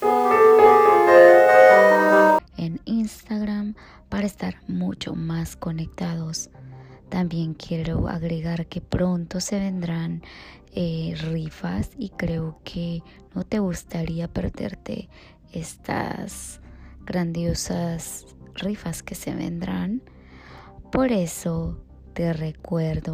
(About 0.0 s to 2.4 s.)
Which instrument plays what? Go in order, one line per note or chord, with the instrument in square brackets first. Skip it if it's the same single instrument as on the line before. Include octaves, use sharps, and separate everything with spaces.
[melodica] B3 [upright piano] G#4
[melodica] G4
[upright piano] A4
[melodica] B3
[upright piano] G#4
[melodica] G4
[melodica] F4 [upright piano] G#4
[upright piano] C5 [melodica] D#5
[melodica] F#5
[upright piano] C5 [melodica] D#5
[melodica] G3 [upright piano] B4
[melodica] D#4
G3